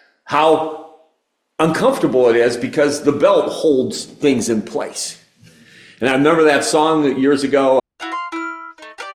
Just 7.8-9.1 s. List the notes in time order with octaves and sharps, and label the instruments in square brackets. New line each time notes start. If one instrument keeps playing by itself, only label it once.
[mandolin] E4 F#4 F5
F5 C6
E4 F6
A3 D#4
G4 A#4 D5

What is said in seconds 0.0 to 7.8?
How uncomfortable it is because the belt holds things in place. And I remember that song years ago.